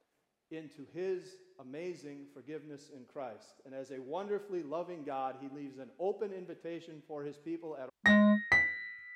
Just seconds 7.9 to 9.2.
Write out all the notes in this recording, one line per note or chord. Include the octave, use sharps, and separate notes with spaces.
G#3 A#6
B6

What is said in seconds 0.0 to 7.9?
into his amazing forgiveness in Christ. And as a wonderfully loving God, he leaves an open invitation for his people at